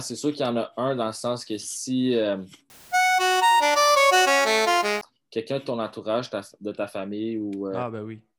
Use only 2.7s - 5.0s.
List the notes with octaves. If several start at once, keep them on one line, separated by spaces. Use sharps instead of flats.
F#5
F#4
A#5
D4
D5
C#5
F#4
C#4
A3
F4
G#3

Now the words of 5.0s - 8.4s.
quelqu'un de ton entourage, de ta famille ou euh, ah, ben